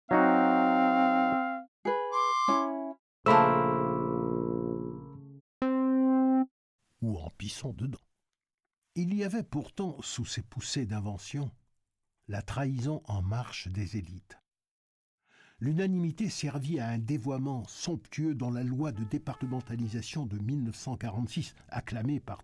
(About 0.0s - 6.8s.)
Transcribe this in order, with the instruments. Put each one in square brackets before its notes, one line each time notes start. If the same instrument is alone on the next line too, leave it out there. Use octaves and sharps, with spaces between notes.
[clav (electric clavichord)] F#3 D#4 F#4 [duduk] C4 [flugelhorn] F5
[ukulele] G#4 B4
[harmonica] C6 D6
[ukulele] C#4 E4
[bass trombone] A#1 [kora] C#3 A3 [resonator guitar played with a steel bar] A#3 C5 [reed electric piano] B5 E6
[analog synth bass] C4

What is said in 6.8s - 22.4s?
ou en pissant dedans. Il y avait pourtant, sous ces poussées d'invention, la trahison en marche des élites. L'unanimité servit à un dévoiement somptueux dans la loi de départementalisation de 1946, acclamée par